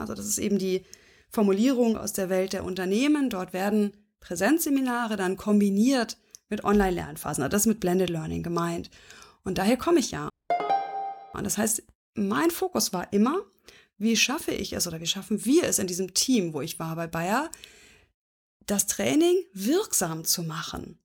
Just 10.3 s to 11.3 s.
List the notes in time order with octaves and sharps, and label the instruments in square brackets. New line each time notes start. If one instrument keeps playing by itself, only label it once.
[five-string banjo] F5
G#4
G5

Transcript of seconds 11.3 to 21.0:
Und das heißt, mein Fokus war immer, wie schaffe ich es oder wie schaffen wir es in diesem Team, wo ich war bei Bayer, das Training wirksam zu machen.